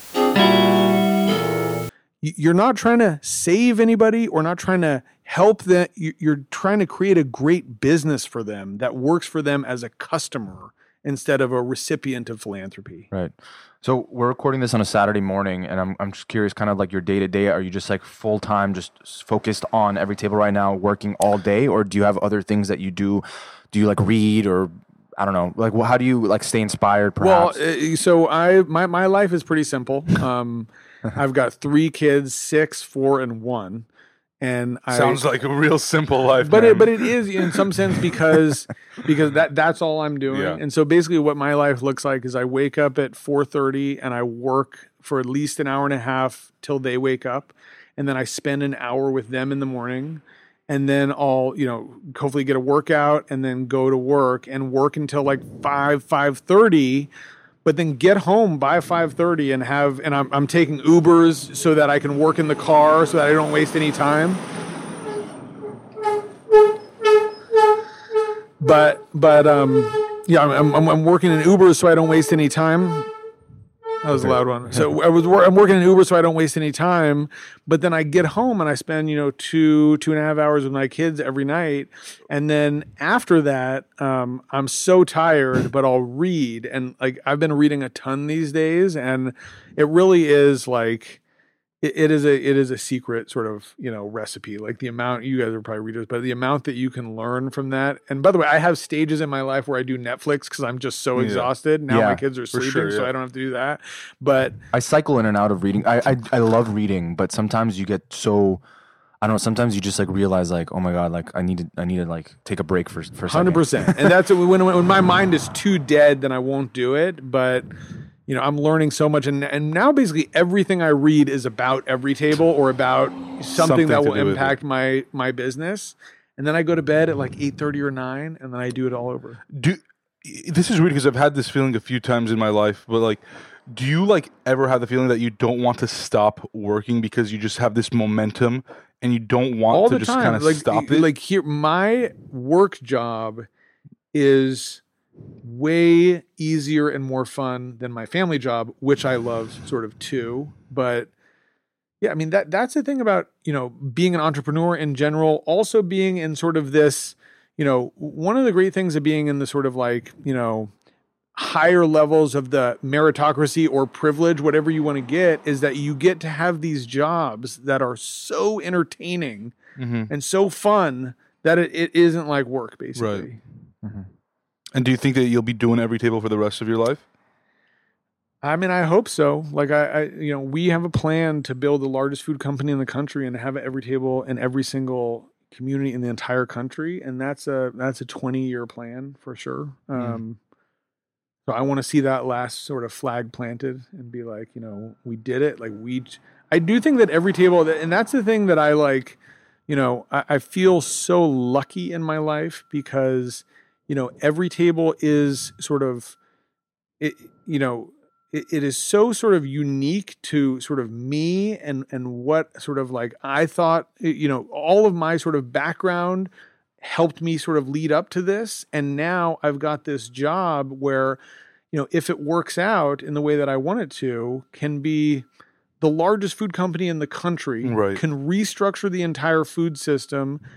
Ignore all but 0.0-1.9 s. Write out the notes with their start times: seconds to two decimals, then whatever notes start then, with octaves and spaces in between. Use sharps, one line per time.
0.15 F3 C4 D4 G#4
0.36 A#2 G3 E4 F#4 F#5
1.27 E2 A#2 A4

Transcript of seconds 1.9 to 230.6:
you're not trying to save anybody or not trying to help them you're trying to create a great business for them that works for them as a customer instead of a recipient of philanthropy Right. So we're recording this on a Saturday morning, and I'm I'm just curious, kind of like your day to day. Are you just like full time, just focused on Everytable right now, working all day, or do you have other things that you do? Do you like read, or I don't know, like well, how do you like stay inspired? Well, Perhaps. uh, so I my my life is pretty simple. Um, I've got three kids, six, four, and one, and I Sounds like a real simple life. but man. it but it is in some sense because because that that's all I'm doing. Yeah. And so basically what my life looks like is I wake up at 4:30 and I work for at least an hour and a half till they wake up and then I spend an hour with them in the morning and then I'll, you know, hopefully get a workout and then go to work and work until like 5 5:30 but then get home by 5:30 and have and I'm I'm taking Ubers so that I can work in the car so that I don't waste any time. but but um yeah I'm, I'm, I'm working in ubers so i don't waste any time that was a loud one. So i was wor- i'm working in uber so i don't waste any time. But then i get home and i spend you know two two and a half hours with my kids every night. And then after that um, i'm so tired but i'll read. And like i've been reading a ton these days. And it really is like it, it is a it is a secret sort of you know recipe like the amount you guys are probably readers but the amount that you can learn from that and by the way i have stages in my life where i do netflix because i'm just so exhausted now my kids are sleeping sure, so i don't have to do that but I cycle in and out of reading. I, I I love reading, but sometimes you get so. I don't know. Sometimes you just like realize, like, oh my god, like I need to, I need to like take a break for for a. Hundred percent, and that's when when my mind is too dead, then I won't do it. But you know, I'm learning so much, and and now basically everything I read is about Everytable or about something, Something that will impact my my business. And then I go to bed at like eight thirty or nine, and then I do it all over. do this is weird because I've had this feeling a few times in my life, but like, do you like ever have the feeling that you don't want to stop working because you just have this momentum and you don't want all to just kind of like, stop it? Like here, my work job is way easier and more fun than my family job, which I love sort of too. But yeah, I mean that that's the thing about you know being an entrepreneur in general. Also being in sort of this, you know, one of the great things of being in the sort of like you know higher levels of the meritocracy or privilege, whatever you want to get, is that you get to have these jobs that are so entertaining Mhm. and so fun that it, it isn't like work, basically. And do you think that you'll be doing Everytable for the rest of your life? I mean, I hope so. Like I, I, you know, we have a plan to build the largest food company in the country and have Everytable in every single community in the entire country, and that's a that's a twenty year plan for sure. Um, So I want to see that last sort of flag planted and be like, you know, we did it. Like we, I do think that Everytable, and that's the thing that I like. You know, I, I feel so lucky in my life because, you know, Everytable is sort of, it, you know, it, it is so sort of unique to sort of me and and what sort of like I thought, you know, all of my sort of background helped me sort of lead up to this. And now I've got this job where you know if it works out in the way that I want it to can be the largest food company in the country Right. can restructure the entire food system